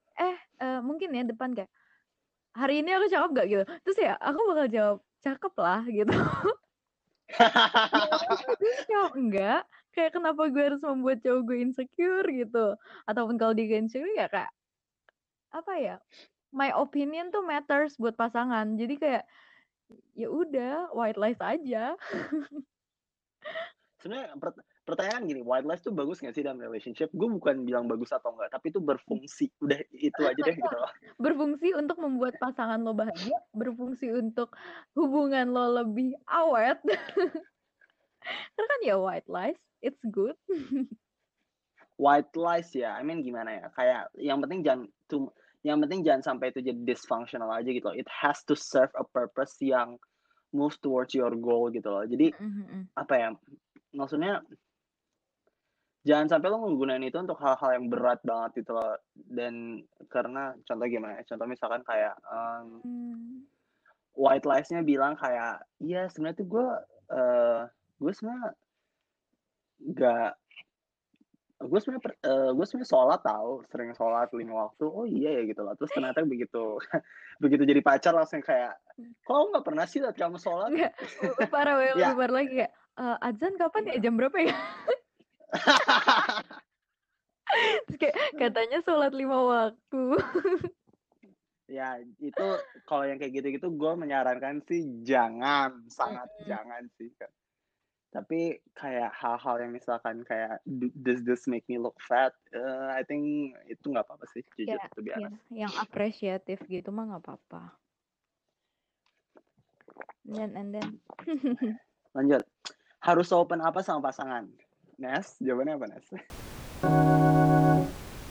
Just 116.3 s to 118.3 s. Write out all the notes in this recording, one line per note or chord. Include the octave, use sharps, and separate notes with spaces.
D#3 C#4 F#4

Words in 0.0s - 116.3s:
eh eh, mungkin ya depan kayak hari ini aku cakep gak gitu. Terus ya aku bakal jawab cakep lah gitu cowok enggak. Kayak kenapa gue harus membuat cowok gue insecure gitu? Ataupun kalau dia insecure ya kayak apa ya my opinion tuh matters buat pasangan. Jadi kayak ya udah white lies aja. Sebenarnya pertanyaan gini white lies tuh bagus nggak sih dalam relationship? Gue bukan bilang bagus atau enggak tapi itu berfungsi. Udah itu aja deh gitu loh. Berfungsi untuk membuat pasangan lo bahagia berfungsi untuk hubungan lo lebih awet. Karena kan ya white lies it's good. White lies ya I mean gimana ya? Kayak yang penting jangan tuh yang penting jangan sampai itu jadi dysfunctional aja gitu loh. it has to serve a purpose yang move towards your goal gitu loh. Jadi Mhm. apa ya maksudnya jangan sampai lo menggunakan itu untuk hal-hal yang berat banget gitu loh dan karena contoh gimana ya? contoh misalkan kayak um, Hmm. white lies-nya bilang kayak iya sebenarnya tuh gue eh gue sebenarnya nggak gue sebenarnya per- eh, gue sebenarnya sholat tahu sering sholat lima waktu oh iya ya gitu loh terus ternyata begitu begitu jadi pacar langsung kayak kok nggak pernah sih lihat kamu sholat Enggak, parah Ya. lebih parah lagi kayak "Eh, adzan kapan ya? Jam berapa ya?" Terus kayak katanya sholat lima waktu. ya itu kalau yang kayak gitu-gitu gue menyarankan sih jangan sangat Mm-mm. jangan sih tapi kayak hal-hal yang misalkan kayak "Do- does this make me look fat Eh, I think itu nggak apa-apa sih jujur Ya, to be ya, honest. yang apresiatif gitu mah nggak apa-apa. Dan and then lanjut harus open apa sama pasangan Nes jawabannya apa Nes